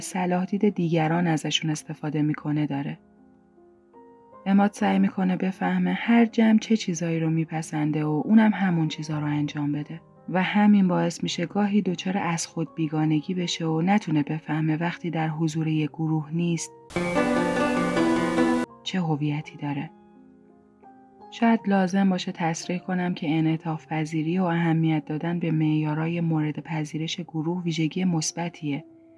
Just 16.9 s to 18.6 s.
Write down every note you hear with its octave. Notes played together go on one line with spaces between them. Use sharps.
F3
B3 D4
F3
B3 D4
F3
B3 E4
F3
B3 E4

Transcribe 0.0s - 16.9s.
صلاح دید دیگران ازشون استفاده می‌کنه داره. اماد سعی می‌کنه بفهمه هر جمع چه چیزایی رو میپسنده و اونم همون چیزا رو انجام بده. و همین باعث میشه گاهی دچار از خود بیگانگی بشه و نتونه بفهمه وقتی در حضور یک گروه نیست